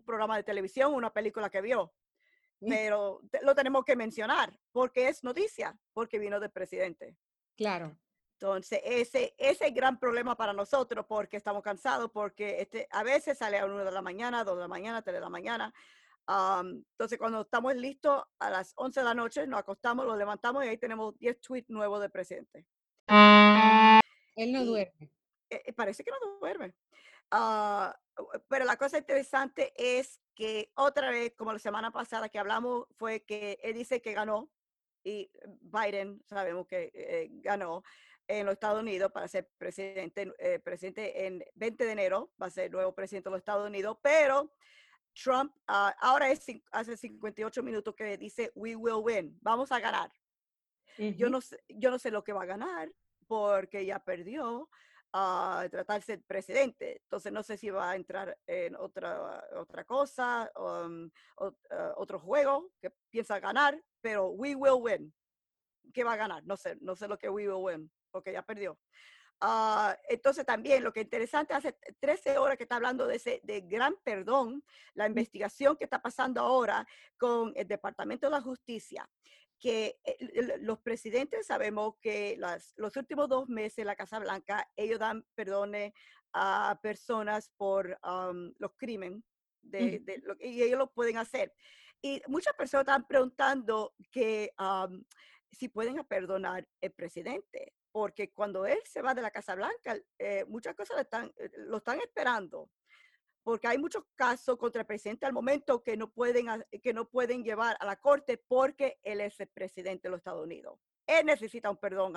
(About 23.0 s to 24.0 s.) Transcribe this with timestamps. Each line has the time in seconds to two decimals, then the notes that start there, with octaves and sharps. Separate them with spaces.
23.11 G#3
23.59 A3